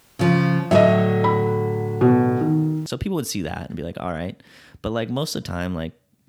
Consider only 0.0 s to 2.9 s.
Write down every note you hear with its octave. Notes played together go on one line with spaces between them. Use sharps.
C#3 F3
A2 D3 F#3 D#5 E5
B5
B2
D#3